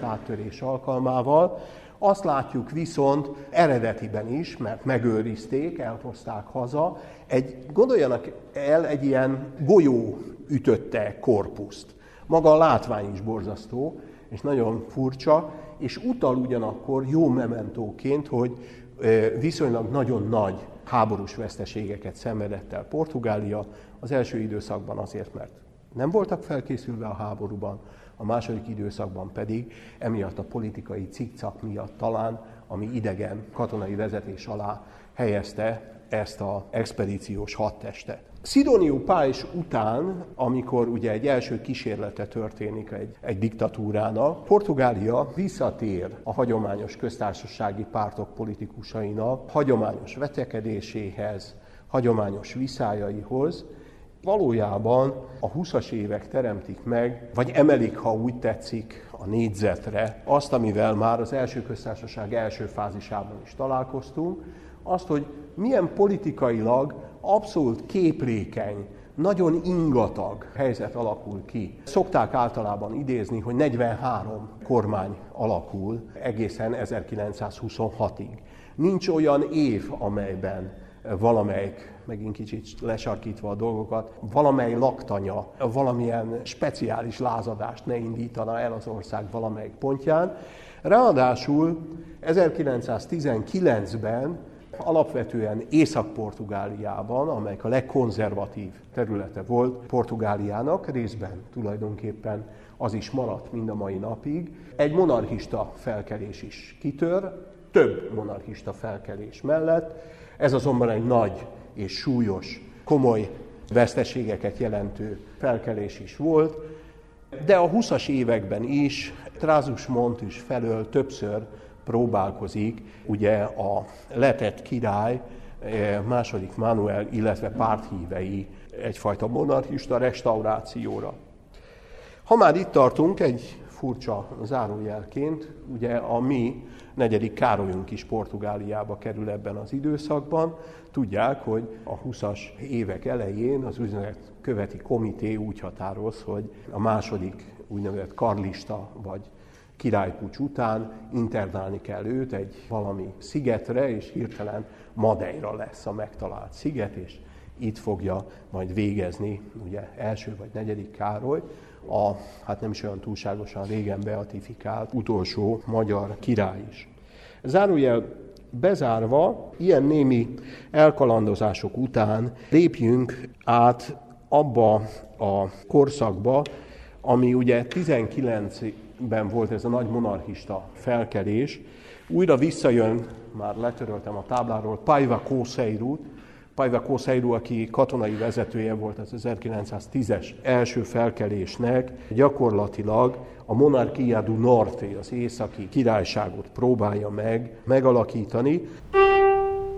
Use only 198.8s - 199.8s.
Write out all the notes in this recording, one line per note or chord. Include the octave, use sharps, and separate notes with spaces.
G4